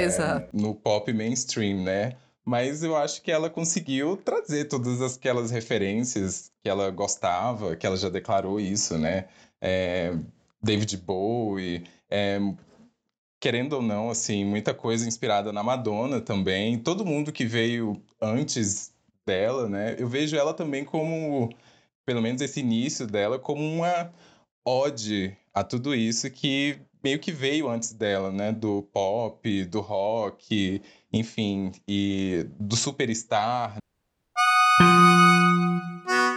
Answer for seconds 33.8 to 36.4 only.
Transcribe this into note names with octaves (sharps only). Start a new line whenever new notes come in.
F#5 D#6
F3
B3 F#4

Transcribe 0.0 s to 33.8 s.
Exato. No pop mainstream, né? Mas eu acho que ela conseguiu trazer todas aquelas referências que ela gostava, que ela já declarou isso, né? É, David Bowie, é, querendo ou não, assim, muita coisa inspirada na Madonna também. Todo mundo que veio antes dela, né? Eu vejo ela também como, pelo menos esse início dela, como uma ode a tudo isso que meio que veio antes dela, né? Do pop, do rock, enfim, e do superstar,